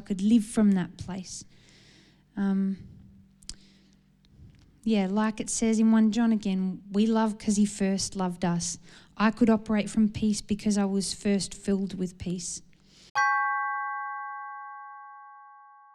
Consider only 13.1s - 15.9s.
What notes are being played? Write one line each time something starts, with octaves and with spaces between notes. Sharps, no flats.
G#5 C#6 G6 B6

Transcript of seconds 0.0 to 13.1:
could live from that place. Um, yeah, like it says in 1 John again, we love because He first loved us. I could operate from peace because I was first filled with peace.